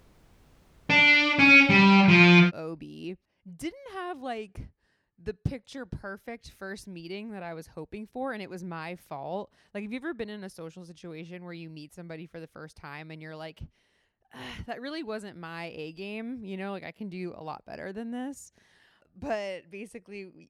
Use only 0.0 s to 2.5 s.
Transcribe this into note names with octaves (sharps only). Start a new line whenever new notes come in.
D4
C#4
G3
F3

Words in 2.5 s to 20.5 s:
OB. Didn't have like the picture perfect first meeting that I was hoping for, and it was my fault. Like, have you ever been in a social situation where you meet somebody for the first time and you're like, that really wasn't my A game? You know, like I can do a lot better than this. But basically,